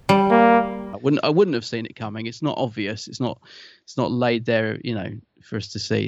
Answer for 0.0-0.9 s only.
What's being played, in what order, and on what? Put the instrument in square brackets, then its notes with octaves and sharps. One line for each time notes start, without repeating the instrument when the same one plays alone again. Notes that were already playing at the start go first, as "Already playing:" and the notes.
[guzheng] G3
[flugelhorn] A#3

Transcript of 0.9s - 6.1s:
I wouldn't I wouldn't have seen it coming. It's not obvious. It's not it's not laid there, you know, for us to see.